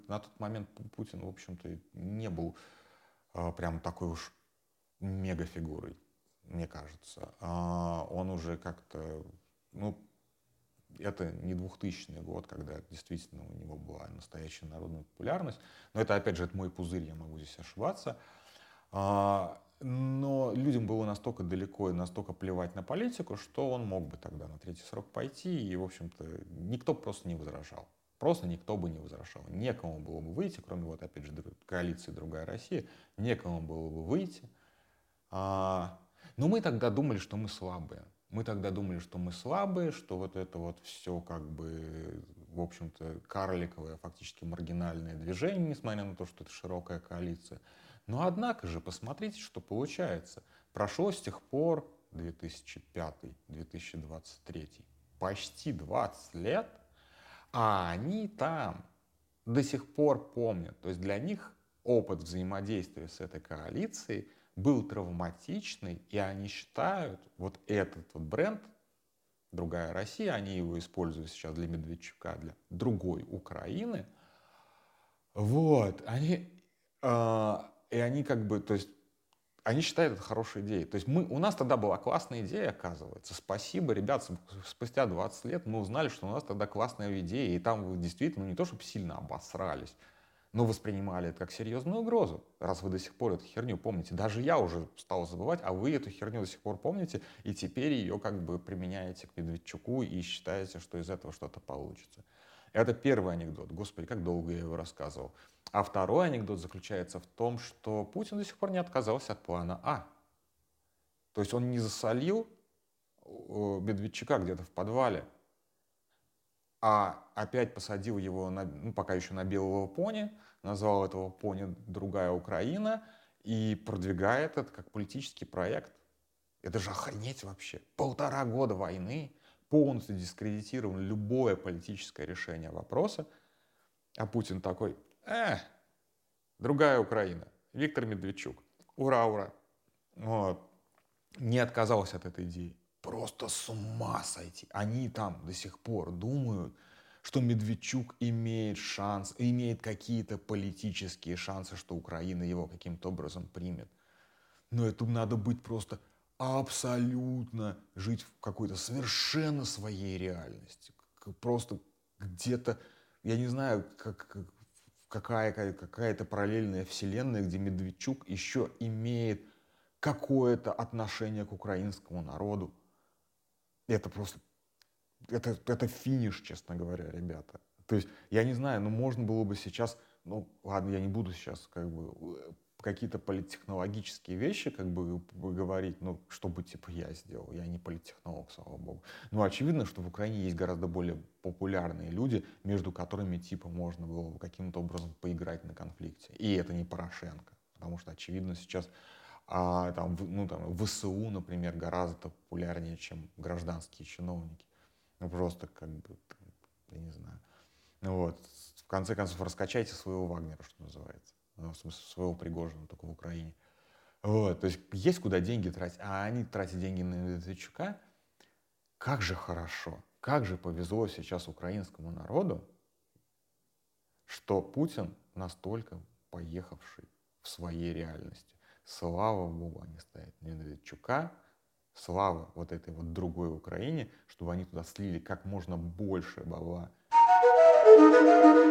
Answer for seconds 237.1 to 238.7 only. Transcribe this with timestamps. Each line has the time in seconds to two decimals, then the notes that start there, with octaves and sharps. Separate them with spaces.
237.13 A#5
237.28 F#5
237.42 B4
237.56 E5
237.73 D#5
237.85 A4
237.97 D#4
238.12 B4
238.26 F5
238.42 D#4
238.55 B4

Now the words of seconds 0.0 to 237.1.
на тот момент Путин, в общем-то, не был а, прям такой уж мегафигурой, мне кажется. А он уже как-то, ну, это не 2000 год, когда действительно у него была настоящая народная популярность. Но это, опять же, это мой пузырь, я могу здесь ошибаться. А, но людям было настолько далеко и настолько плевать на политику, что он мог бы тогда на третий срок пойти, и, в общем-то, никто просто не возражал. Просто никто бы не возражал. Некому было бы выйти, кроме, вот, опять же, коалиции «Другая Россия», некому было бы выйти. А, но мы тогда думали, что мы слабые. Мы тогда думали, что мы слабые, что вот это вот все как бы, в общем-то, карликовое, фактически маргинальное движение, несмотря на то, что это широкая коалиция. Но однако же, посмотрите, что получается. Прошло с тех пор 2005-2023, почти 20 лет, а они там до сих пор помнят. То есть для них опыт взаимодействия с этой коалицией был травматичный, и они считают вот этот вот бренд «Другая Россия», они его используют сейчас для Медведчука, для другой Украины, вот, они э, и они как бы, то есть, они считают это хорошей идеей. То есть мы, у нас тогда была классная идея, оказывается. Спасибо, ребят, спустя 20 лет мы узнали, что у нас тогда классная идея, и там вы действительно не то, чтобы сильно обосрались, но воспринимали это как серьезную угрозу, раз вы до сих пор эту херню помните. Даже я уже стал забывать, а вы эту херню до сих пор помните, и теперь ее как бы применяете к Медведчуку и считаете, что из этого что-то получится. Это первый анекдот. Господи, как долго я его рассказывал. А второй анекдот заключается в том, что Путин до сих пор не отказался от плана А. То есть он не засолил Медведчука где-то в подвале, а опять посадил его, на, ну, пока еще на белого пони, назвал этого пони «Другая Украина» и продвигает это как политический проект. Это же охренеть вообще. Полтора года войны, полностью дискредитировано любое политическое решение вопроса, а Путин такой, э, другая Украина, Виктор Медведчук, ура, ура. Вот. Не отказался от этой идеи. Просто с ума сойти. Они там до сих пор думают, что Медведчук имеет шанс, имеет какие-то политические шансы, что Украина его каким-то образом примет. Но это надо быть просто абсолютно жить в какой-то совершенно своей реальности. Просто где-то, я не знаю, как, какая, какая-то параллельная вселенная, где Медведчук еще имеет какое-то отношение к украинскому народу. Это просто, это, это финиш, честно говоря, ребята. То есть, я не знаю, ну можно было бы сейчас, ну ладно, я не буду сейчас как бы какие-то политтехнологические вещи как бы говорить, ну, чтобы типа я сделал, я не политтехнолог, слава богу. Но очевидно, что в Украине есть гораздо более популярные люди, между которыми типа можно было бы каким-то образом поиграть на конфликте. И это не Порошенко, потому что очевидно сейчас а, там, ну, там, ВСУ, например, гораздо популярнее, чем гражданские чиновники. Ну, просто как бы, я не знаю. Ну, вот, в конце концов, раскачайте своего Вагнера, что называется. Ну, в смысле, своего Пригожина, только в Украине. Вот, то есть есть куда деньги тратить, а они тратят деньги на Медведчука. Как же хорошо, как же повезло сейчас украинскому народу, что Путин настолько поехавший в своей реальности. Слава Богу, они стоят Медведчука, слава вот этой вот другой Украине, чтобы они туда слили как можно больше бабла